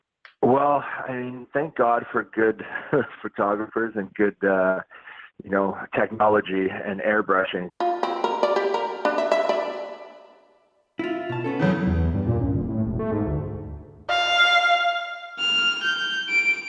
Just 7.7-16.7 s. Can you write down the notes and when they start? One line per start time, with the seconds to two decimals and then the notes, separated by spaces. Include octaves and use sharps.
7.80 F4
8.03 C4
8.24 A#4
8.43 D5
8.56 G4
8.74 A#4
9.05 D4
9.18 E5
9.31 E5
9.49 D5
10.99 E4 F4
11.29 B2 A5
11.44 B3 C#4 A4
11.59 F#2 C#3 E3
11.87 E2
12.14 G2
12.27 A#2
12.41 C#2
12.54 D#1
12.69 A2
12.86 E1
12.99 A3
13.12 G#2
13.26 D2
14.10 F5
15.39 F6
15.83 G6
16.29 D7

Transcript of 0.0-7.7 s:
Well, I mean, thank God for good photographers and good, uh, you know, technology and airbrushing.